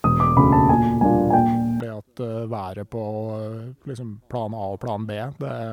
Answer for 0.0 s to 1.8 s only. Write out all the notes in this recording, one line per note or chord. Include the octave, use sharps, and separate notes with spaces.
E1 D#6
D6
D2 C#3 B5
A5
A#2 G#5
G3 A#3 D4 F4 G#5
G#5
A#2 G5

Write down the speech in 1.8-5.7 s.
Fordi at været på liksom plan A og plan B, det,